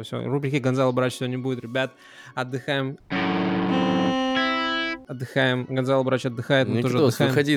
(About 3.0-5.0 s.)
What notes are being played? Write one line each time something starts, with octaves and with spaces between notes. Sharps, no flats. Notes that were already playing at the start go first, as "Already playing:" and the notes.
F#2 A2
C4
E4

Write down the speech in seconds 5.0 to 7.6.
отдыхаем. Гонзало Брач отдыхает, мы тоже Никитос, отдыхаем. выходи